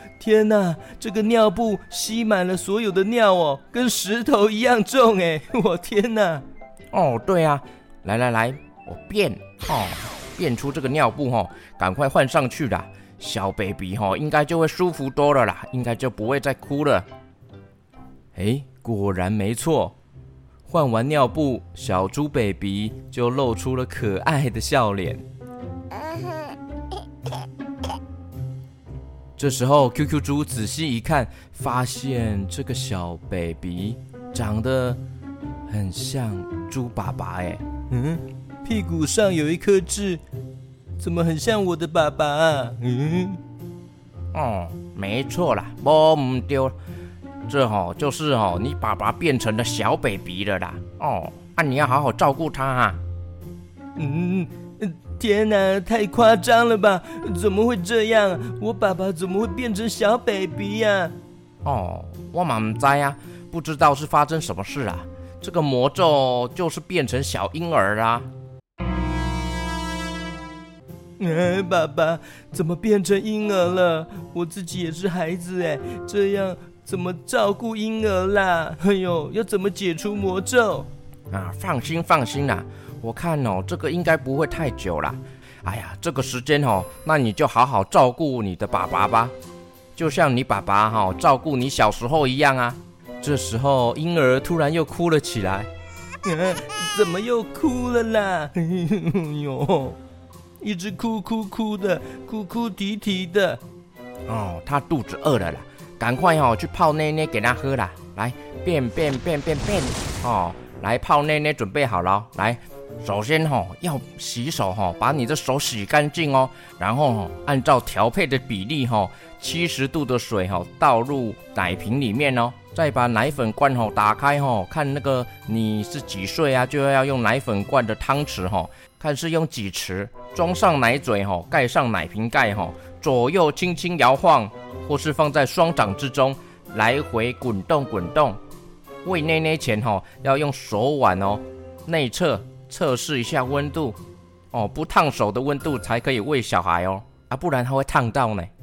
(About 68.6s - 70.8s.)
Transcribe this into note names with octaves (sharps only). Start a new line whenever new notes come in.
B1 D#3 F3 E4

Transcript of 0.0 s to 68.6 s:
天哪，这个尿布吸满了所有的尿哦，跟石头一样重哎！我天哪！哦，对啊，来来来，我变哦，变出这个尿布哈、哦，赶快换上去啦。小 baby 哈、哦，应该就会舒服多了啦，应该就不会再哭了。哎，果然没错，换完尿布，小猪 baby 就露出了可爱的笑脸。这时候，QQ 猪仔细一看，发现这个小 baby 长得很像猪爸爸哎，嗯，屁股上有一颗痣，怎么很像我的爸爸啊？嗯，哦，没错啦，我唔丢，这吼就是哦你爸爸变成了小 baby 了啦。哦，那、啊、你要好好照顾他啊。嗯。天哪，太夸张了吧？怎么会这样？我爸爸怎么会变成小 baby 呀？哦，我嘛唔知啊，不知道是发生什么事啊。这个魔咒就是变成小婴儿啦。